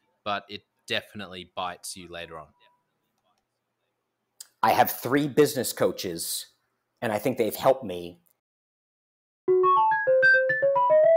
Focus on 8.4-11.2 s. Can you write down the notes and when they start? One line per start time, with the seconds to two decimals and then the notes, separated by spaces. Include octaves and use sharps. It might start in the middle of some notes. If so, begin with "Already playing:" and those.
9.48 F#4
9.63 C#6
9.76 A5
9.91 G#6
10.07 C5
10.23 G6
10.34 C5
10.49 A6
10.62 C#5
10.76 B5
10.90 D#5
11.03 E5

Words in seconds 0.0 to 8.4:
but it definitely bites you later on. I have three business coaches, and I think they've helped me.